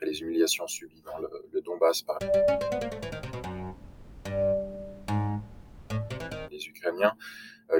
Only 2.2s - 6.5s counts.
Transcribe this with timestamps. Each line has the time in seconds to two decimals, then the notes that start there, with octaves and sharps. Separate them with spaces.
2.21 G3
2.34 G3
2.48 C#4
2.61 C4
2.72 B3
2.81 A#3
2.92 A3
3.03 E3
3.12 D#3
3.23 C3
3.33 B2
3.44 F#2
4.25 G2
5.08 G#2
5.90 A2
6.10 C3
6.20 E3
6.31 D#3